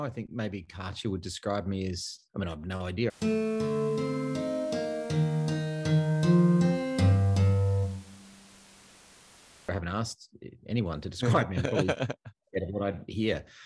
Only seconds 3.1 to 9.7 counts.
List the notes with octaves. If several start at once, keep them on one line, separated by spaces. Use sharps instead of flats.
A3
D3
C4
D#4
A#3
D#3
D#4
D#3
F3
C4
G2
G2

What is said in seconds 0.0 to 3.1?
I think maybe Katja would describe me as. I mean, I have no idea.